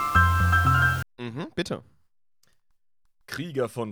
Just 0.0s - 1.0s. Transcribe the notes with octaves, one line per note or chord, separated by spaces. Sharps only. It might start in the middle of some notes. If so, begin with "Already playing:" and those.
Already playing: C6 D6 E6
F2 E6 G6
F2
E6 G6
C3 E6
F6
G6